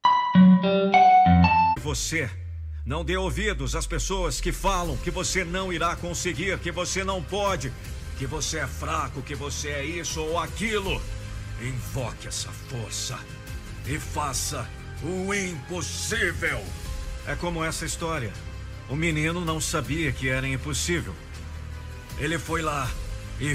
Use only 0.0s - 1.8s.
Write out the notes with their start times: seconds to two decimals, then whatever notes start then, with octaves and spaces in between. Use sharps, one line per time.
0.05 B5
0.35 F#3
0.64 G3
0.94 F#5
1.26 F2
1.44 A5